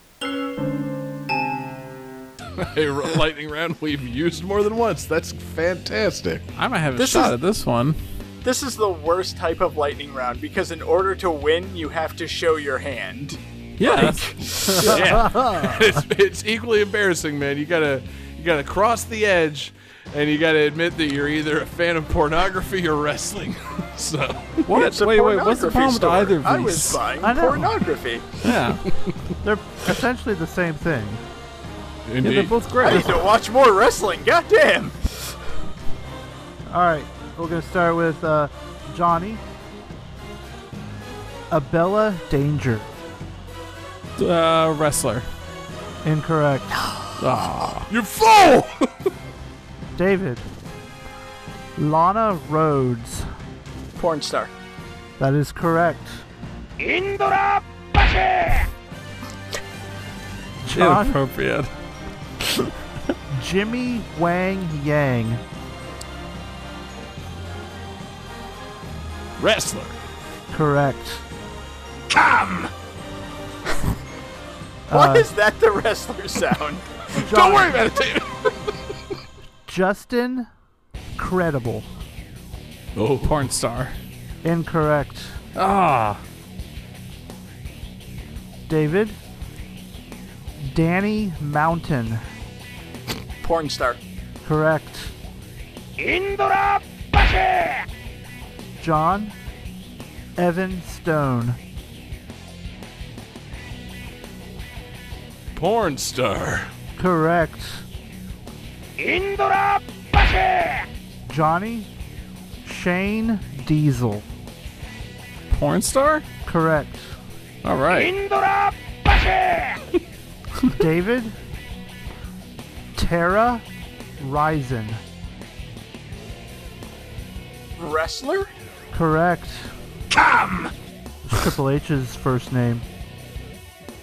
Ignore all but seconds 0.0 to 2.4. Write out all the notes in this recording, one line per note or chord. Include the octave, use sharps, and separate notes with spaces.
C#4 B4 E6 C7 F7 G7
D3 G#3 C#4 D4 C5
C3 G#5 A5